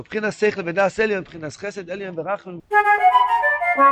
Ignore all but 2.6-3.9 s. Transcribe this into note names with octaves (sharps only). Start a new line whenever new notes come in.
G#4
G#4
F#5
B5
A#5
D5
F5
C#4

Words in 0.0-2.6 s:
מבחינת שכל ודעס עליון, מבחינת חסד עליון ורחמים